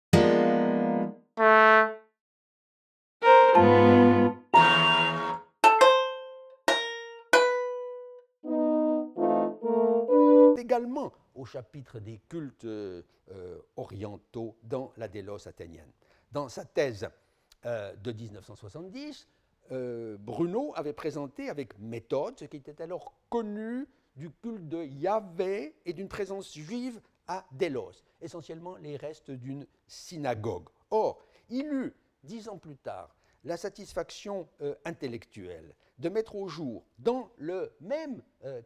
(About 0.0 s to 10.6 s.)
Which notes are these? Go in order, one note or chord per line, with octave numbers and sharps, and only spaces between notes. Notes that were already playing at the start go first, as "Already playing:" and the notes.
F3 G#3 A#3 B3 D4 D#4
A3
A#4 C5
G#2 B3 F4 A5
D#2 C#3 A3 A#5 F7
A4
C5
A#4
B4
B3 D#4
E3 A3 C4 D#4 F4
A3 A#3 A#4
D4 B4